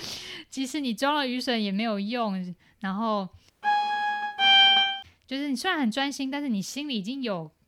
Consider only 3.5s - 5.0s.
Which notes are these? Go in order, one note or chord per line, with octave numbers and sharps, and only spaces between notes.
G#5
G5